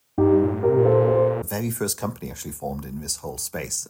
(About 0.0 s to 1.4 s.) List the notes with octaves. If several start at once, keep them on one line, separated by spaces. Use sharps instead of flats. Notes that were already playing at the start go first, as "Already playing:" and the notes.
G2 D#4 G4
A#2
A2
G4 A#4
C3
A#2
A4 C5
A4 C5